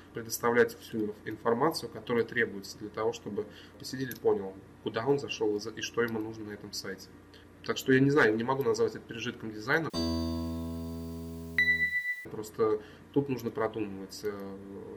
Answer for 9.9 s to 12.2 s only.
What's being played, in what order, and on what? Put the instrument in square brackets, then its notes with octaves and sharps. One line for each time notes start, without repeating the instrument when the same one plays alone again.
[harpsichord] E2 E4
[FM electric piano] B6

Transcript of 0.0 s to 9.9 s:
предоставлять всю информацию, которая требуется для того, чтобы посетитель понял, куда он зашел и что ему нужно на этом сайте. Так что я не знаю, не могу назвать это пережитком дизайна,